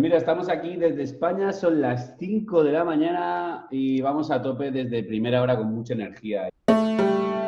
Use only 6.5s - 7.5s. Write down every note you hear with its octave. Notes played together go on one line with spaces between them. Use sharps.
A3
G3